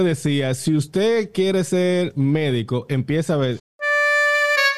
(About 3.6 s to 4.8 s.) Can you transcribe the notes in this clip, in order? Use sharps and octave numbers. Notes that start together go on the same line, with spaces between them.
D5
C#5